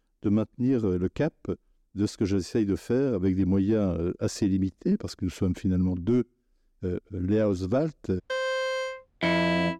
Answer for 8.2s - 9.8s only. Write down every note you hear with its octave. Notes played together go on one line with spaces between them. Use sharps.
C5
F2 E4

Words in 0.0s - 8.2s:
de maintenir euh, le cap de ce que j'essaye de faire avec des moyens assez limités, parce que nous sommes finalement deux, Léa Oswald,